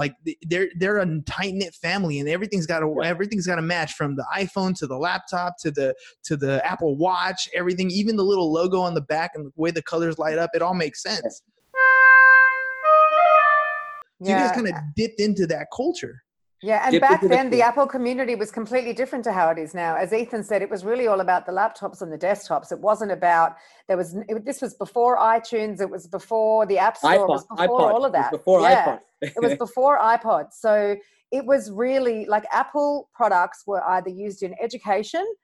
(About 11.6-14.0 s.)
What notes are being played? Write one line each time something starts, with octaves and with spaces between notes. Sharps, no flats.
C5
D#5
D#5
F5
D#5
D5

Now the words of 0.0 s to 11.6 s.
Like they're they're a tight knit family, and everything's got to Yeah. everything's got to match from the iPhone to the laptop to the to the Apple Watch. Everything, even the little logo on the back and the way the colors light up, it all makes sense.